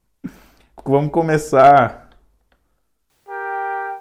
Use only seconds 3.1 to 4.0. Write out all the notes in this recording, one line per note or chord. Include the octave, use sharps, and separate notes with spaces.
G4 A#4 G5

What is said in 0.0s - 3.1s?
Vamos começar